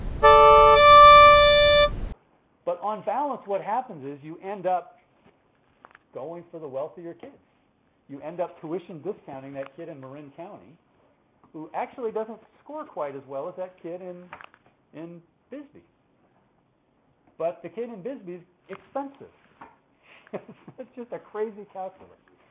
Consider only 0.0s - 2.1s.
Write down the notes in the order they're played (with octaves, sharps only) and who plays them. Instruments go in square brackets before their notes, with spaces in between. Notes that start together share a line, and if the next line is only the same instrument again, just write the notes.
[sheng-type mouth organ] A4 D5
D5 D6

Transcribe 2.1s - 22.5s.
But on balance, what happens is you end up going for the wealthier kids you end up tuition discounting that kid in Marin County who actually doesn't score quite as well as that kid in in Bisbee. But the kid in Bisbee is expensive. it's just a crazy calculus.